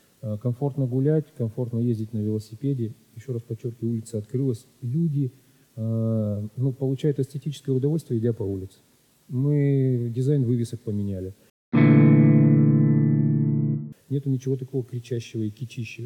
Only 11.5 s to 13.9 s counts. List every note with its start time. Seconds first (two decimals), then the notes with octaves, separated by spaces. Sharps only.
11.73 A#2 D3 E3 A3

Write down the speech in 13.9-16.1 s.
Нету ничего такого кричащего и кичащего.